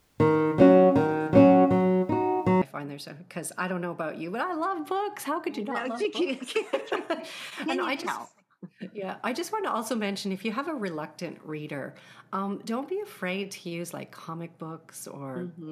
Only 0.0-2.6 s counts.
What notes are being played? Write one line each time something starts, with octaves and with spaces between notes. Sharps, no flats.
D#3
F#3 C#4 F#4
D#3
F#3 C#4 F#4
F#3
D#4 F#4
F#3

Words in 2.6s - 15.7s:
i find there's a because i don't know about you but i love books how could you not no, love books? and i just yeah, I just want to also mention if you have a reluctant reader, um, don't be afraid to use like comic books or mm-hmm.